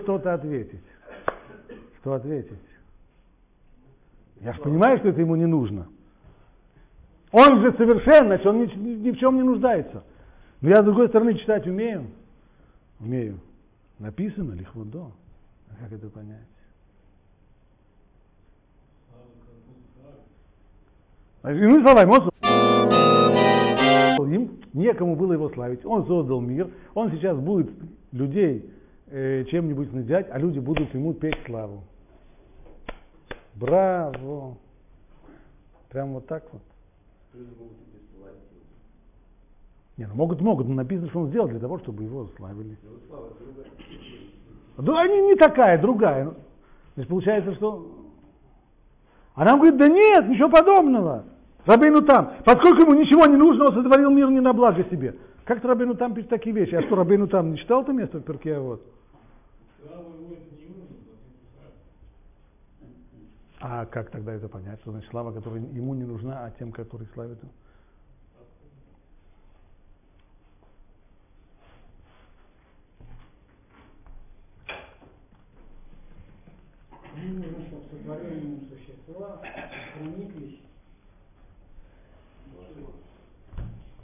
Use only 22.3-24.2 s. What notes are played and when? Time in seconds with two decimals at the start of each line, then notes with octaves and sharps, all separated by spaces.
22.43 A#2 G#3 B3 C4 F4 D6
22.91 D#3 F3 D#6
23.35 G4 D#5 G5 B5
23.77 C#3 C4 C#4 D#4 G4 F5 G6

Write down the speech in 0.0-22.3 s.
что-то ответить. Что ответить? Я же понимаю, что это ему не нужно. Он же совершенно, он ни, ни в чем не нуждается. Но я, с другой стороны, читать умею. Умею. Написано лихвудо. А как это понять? Иными словами,